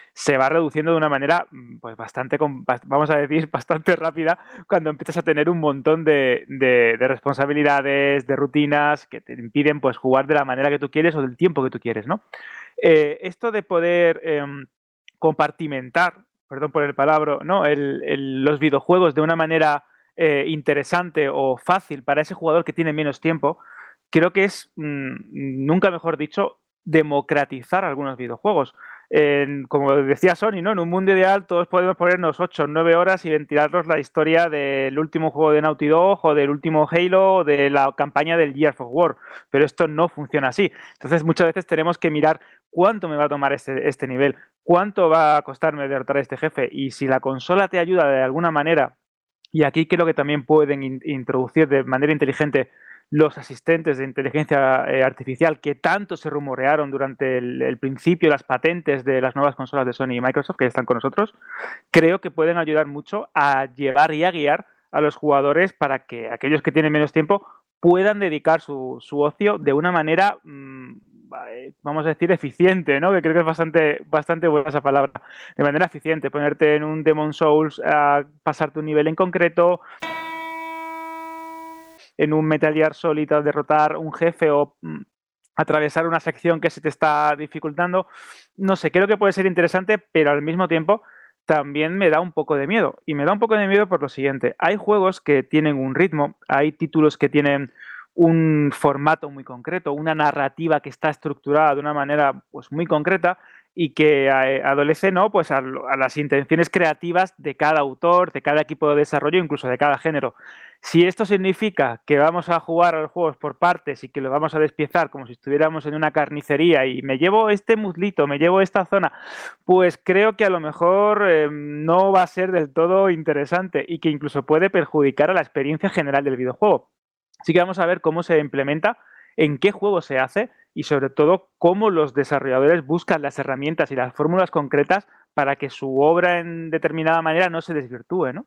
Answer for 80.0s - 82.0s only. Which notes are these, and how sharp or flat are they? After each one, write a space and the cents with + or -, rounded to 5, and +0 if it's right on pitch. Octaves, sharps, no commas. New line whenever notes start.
E4 -25